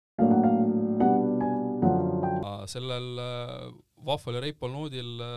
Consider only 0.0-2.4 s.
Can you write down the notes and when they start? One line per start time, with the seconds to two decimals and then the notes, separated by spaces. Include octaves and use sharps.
0.18 A#1 A2 F#3 A#3 D4 F5
0.31 F#5
0.44 F5
1.00 C2 B2 G3 B3 D4 F#5
1.41 G#5
1.82 F#2 D3 F3 F#5
2.23 G5